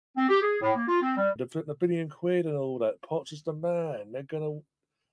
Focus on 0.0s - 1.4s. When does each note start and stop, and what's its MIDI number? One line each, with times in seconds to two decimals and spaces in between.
0.16 0.25 60
0.29 0.39 67
0.41 0.56 68
0.62 0.70 45
0.76 0.87 58
0.87 0.97 65
1.01 1.13 60
1.16 1.29 55